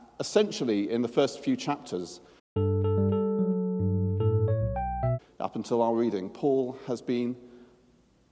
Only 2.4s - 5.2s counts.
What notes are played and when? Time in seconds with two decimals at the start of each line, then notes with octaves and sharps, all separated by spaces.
2.56 G2 A4
2.84 A4
2.98 G3
3.12 A4
3.39 F#3
3.79 G2
4.20 A2 A4
4.48 C#5
4.61 B1
4.76 G5
5.03 B2 E5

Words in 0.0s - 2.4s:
essentially, in the first few chapters,